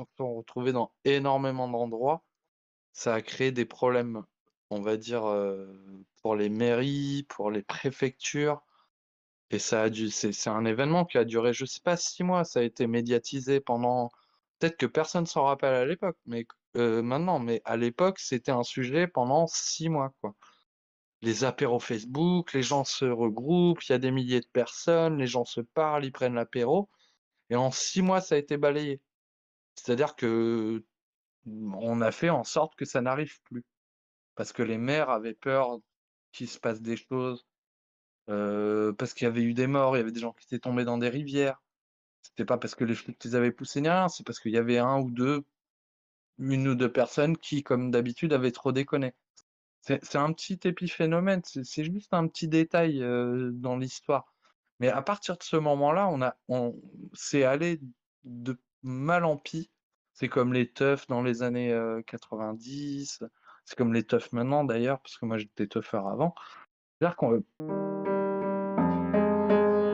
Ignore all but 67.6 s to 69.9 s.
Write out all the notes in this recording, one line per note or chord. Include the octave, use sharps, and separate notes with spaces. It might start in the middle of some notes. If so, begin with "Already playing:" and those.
Already playing: D#3
G3
G3
G3
F2
G#3
G#3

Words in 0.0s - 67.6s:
sont retrouvés dans énormément d'endroits. Ça a créé des problèmes, on va dire, euh, pour les mairies, pour les préfectures. Et ça a dû, c'est, un événement qui a duré, je sais pas, six mois. Ça a été médiatisé pendant. Peut-être que personne s'en rappelle à l'époque, mais euh, maintenant, mais à l'époque, c'était un sujet pendant six mois, quoi. Les apéros Facebook, les gens se regroupent, il y a des milliers de personnes, les gens se parlent, ils prennent l'apéro. Et en six mois, ça a été balayé. C'est-à-dire que on a fait en sorte que ça n'arrive plus. Parce que les maires avaient peur qu'il se passe des choses, euh, parce qu'il y avait eu des morts, il y avait des gens qui étaient tombés dans des rivières. C'était pas parce que les flics les avaient poussés ni rien, c'est parce qu'il y avait un ou deux, une ou deux personnes qui, comme d'habitude, avaient trop déconné. C'est un petit épiphénomène, c'est juste un petit détail euh, dans l'histoire. Mais à partir de ce moment-là, on a, on, c'est allé de mal en pis. C'est comme les teufs dans les années euh, 90, c'est comme les teufs maintenant d'ailleurs, parce que moi j'étais teufeur avant. C'est-à-dire qu'on